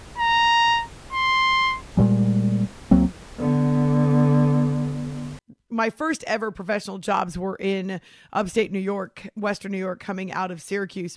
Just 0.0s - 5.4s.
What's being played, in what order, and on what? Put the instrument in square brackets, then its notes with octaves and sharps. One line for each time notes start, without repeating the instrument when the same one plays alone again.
[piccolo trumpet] A#5
C6
[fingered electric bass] A#2 G3 G#3
C#2 F#3 A#3 C4
[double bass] D3 B3